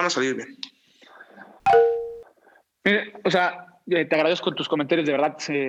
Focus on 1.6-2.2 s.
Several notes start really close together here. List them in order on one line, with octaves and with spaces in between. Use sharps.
G5 F5 A#4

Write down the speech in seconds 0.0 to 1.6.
van a salir bien.